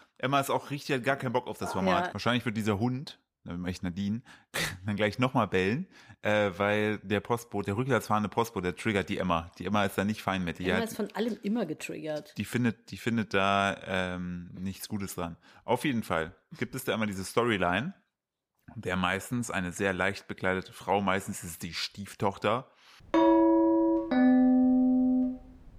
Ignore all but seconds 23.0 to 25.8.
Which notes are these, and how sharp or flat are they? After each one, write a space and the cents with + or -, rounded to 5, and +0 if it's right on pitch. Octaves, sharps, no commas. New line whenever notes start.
E4 +5 C#5 +10 B5 -45
C4 -45 D5 +35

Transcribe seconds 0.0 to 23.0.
Emma ist auch richtig, hat gar keinen Bock auf das Format. Ja. Wahrscheinlich wird dieser Hund, da will ich Nadine, dann gleich nochmal bellen, äh, weil der Postbote, der rückwärts fahrende Postbote, der triggert die Emma. Die Emma ist da nicht fein mit. Die, Emma hat, ist von allem immer getriggert. die findet, die findet da ähm, nichts Gutes dran. Auf jeden Fall gibt es da immer diese Storyline, der meistens eine sehr leicht bekleidete Frau, meistens ist es die Stieftochter,